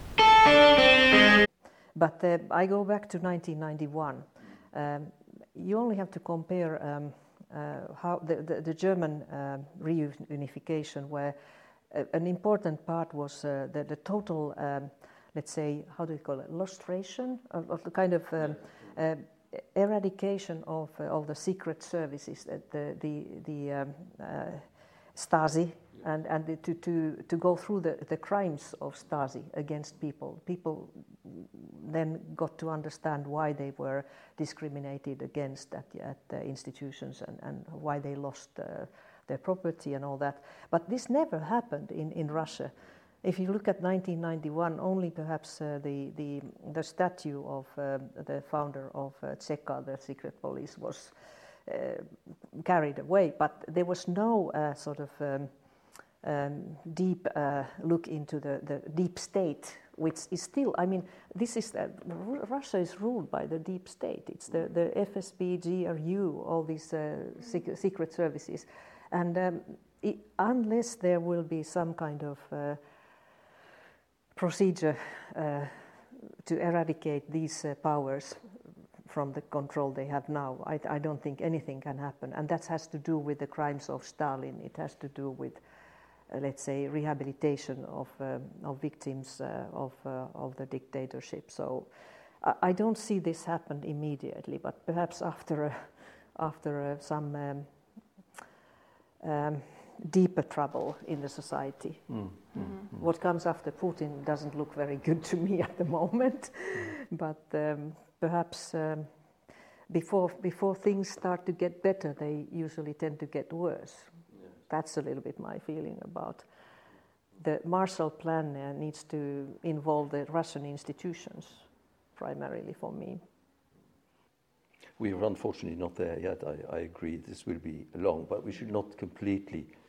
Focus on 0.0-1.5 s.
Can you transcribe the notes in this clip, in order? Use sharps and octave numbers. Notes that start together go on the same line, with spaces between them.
A4
D4
C4
G#3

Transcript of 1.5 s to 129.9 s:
but uh, I go back to 1991. Um, you only have to compare um, uh, how the, the, the German uh, reunification, where uh, an important part was uh, the, the total, um, let's say, how do you call it, lustration of, of the kind of uh, eradication of all the secret services, the, the, the um, Stasi and, and to, to, to go through the, the crimes of Stasi against people. People then got to understand why they were discriminated against at, at the institutions and, and why they lost uh, their property and all that. But this never happened in, in Russia. If you look at 1991, only perhaps uh, the, the, the statue of uh, the founder of uh, Cheka, the secret police, was uh, carried away, but there was no uh, sort of um, um, deep uh, look into the, the deep state, which is still, I mean, this is, uh, Russia is ruled by the deep state. It's the, the FSB, GRU, all these uh, secret, services. And um, it, unless there will be some kind of procedure uh, to eradicate these uh, powers from the control they have now, I, I don't think anything can happen. And that has to do with the crimes of Stalin. It has to do with uh, let's say, rehabilitation of, uh, of victims uh, of, of the dictatorship. So I, don't see this happen immediately, but perhaps after, after some um, um, deeper trouble in the society. Mm, mm, mm. What comes after Putin doesn't look very good to me at the moment, mm. but um, perhaps um, before, before things start to get better, they usually tend to get worse. That's a little bit my feeling about the Marshall Plan uh, needs to involve the Russian institutions primarily for me. We are unfortunately not there yet. I, I, agree this will be long, but we should not completely